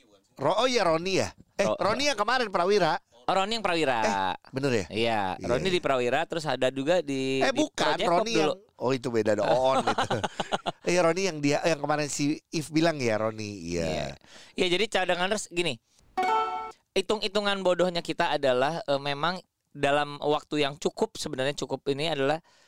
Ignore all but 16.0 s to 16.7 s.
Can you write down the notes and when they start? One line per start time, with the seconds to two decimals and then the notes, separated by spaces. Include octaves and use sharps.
16.17 F#4
16.23 F#5
16.28 A4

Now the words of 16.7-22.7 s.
hitung-hitungan bodohnya kita adalah eh, memang dalam waktu yang cukup sebenarnya cukup ini adalah